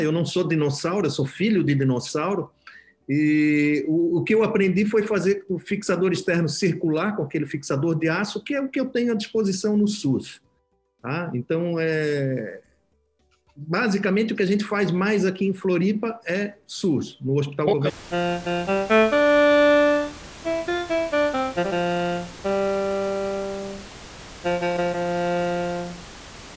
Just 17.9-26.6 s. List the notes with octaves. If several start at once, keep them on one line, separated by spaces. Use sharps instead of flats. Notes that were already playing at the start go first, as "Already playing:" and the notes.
F3
F3
G3
A3
D4
E4
F4
E4
D4
C4
F3
G3
F3
G3
F3
F3
F3
F3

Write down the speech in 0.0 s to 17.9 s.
Eu não sou dinossauro, eu sou filho de dinossauro. E o, o que eu aprendi foi fazer o fixador externo circular, com aquele fixador de aço, que é o que eu tenho à disposição no SUS. Tá? Então, é, basicamente o que a gente faz mais aqui em Floripa é SUS, no Hospital Pouca